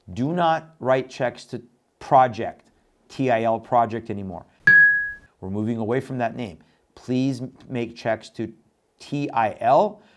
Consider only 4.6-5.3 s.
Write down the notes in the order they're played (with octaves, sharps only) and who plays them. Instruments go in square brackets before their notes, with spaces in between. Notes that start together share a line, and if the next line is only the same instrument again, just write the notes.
[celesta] G#6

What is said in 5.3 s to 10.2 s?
We're moving away from that name. Please make checks to TIL